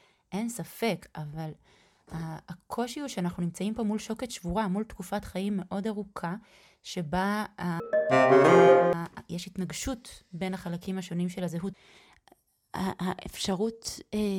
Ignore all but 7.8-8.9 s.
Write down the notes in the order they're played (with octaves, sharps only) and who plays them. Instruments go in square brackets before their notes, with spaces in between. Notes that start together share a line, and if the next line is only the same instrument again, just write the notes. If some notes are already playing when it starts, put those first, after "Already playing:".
Already playing: [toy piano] A#4
D#5
[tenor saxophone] C3 [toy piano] F5
[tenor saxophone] C#3 [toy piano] G4
[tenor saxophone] D#3
[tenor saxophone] F3 [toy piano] G#5
[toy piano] C5